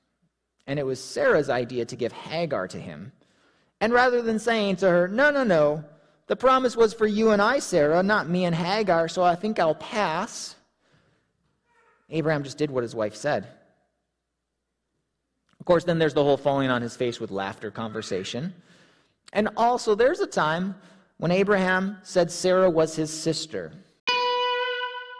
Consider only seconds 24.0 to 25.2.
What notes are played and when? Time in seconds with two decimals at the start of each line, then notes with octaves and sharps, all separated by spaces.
24.09 B4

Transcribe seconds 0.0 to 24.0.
And it was Sarah's idea to give Hagar to him. And rather than saying to her, No, no, no, the promise was for you and I, Sarah, not me and Hagar, so I think I'll pass, Abraham just did what his wife said. Of course, then there's the whole falling on his face with laughter conversation. And also, there's a time when Abraham said Sarah was his sister,